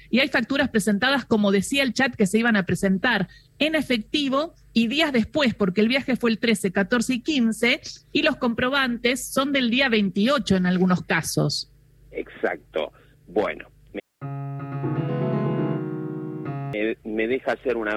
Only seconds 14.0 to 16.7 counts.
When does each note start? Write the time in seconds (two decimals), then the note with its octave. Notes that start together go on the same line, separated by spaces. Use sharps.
14.21 C#3
14.59 C#3
14.72 C#3
14.83 B2 D#3
14.95 C#3 E3
15.09 G#3 B3
15.20 F#3 A3
15.33 E3 G#3
15.45 E3 G#3
15.58 D#3 F#3
16.45 C#3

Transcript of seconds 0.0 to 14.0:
y hay facturas presentadas como decía el chat que se iban a presentar en efectivo y días después, porque el viaje fue el 13, 14 y 15 y los comprobantes son del día 28 en algunos casos. Exacto. Bueno,